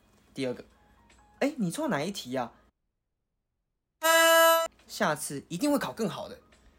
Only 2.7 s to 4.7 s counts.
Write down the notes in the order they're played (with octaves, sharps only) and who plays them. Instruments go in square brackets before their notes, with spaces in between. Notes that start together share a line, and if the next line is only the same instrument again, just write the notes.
[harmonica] E4